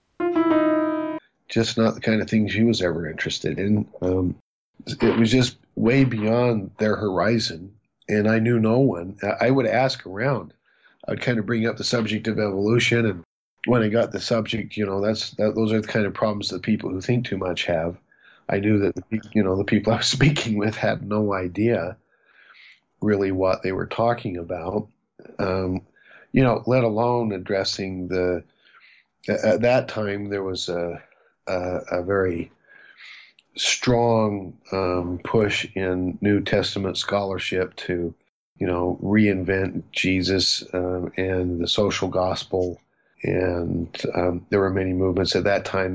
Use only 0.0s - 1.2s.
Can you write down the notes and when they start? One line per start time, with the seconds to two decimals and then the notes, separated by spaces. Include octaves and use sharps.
0.20 F4
0.36 E4
0.50 D#4